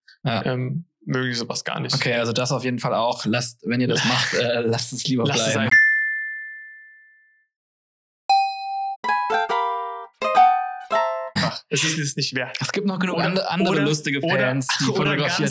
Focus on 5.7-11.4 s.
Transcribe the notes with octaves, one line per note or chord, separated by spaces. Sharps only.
A6 C7
G5
G#5 B5
A4 F5 G5
G4 A#4 F5 B5
C5 D#5
F#5 G5 A5 D#6
C5 E5 A5 A#5